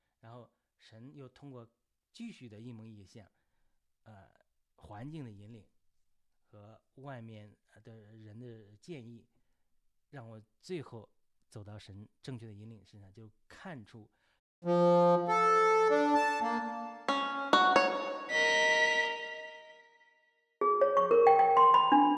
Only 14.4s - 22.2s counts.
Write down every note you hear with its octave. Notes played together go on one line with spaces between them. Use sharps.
F3
A4
D4
A5
A#3
C#4
F#4
C#5
A#4 D#5 B6
G#4
C#5
C#6
A#4
G5
G5
C6
B5
D4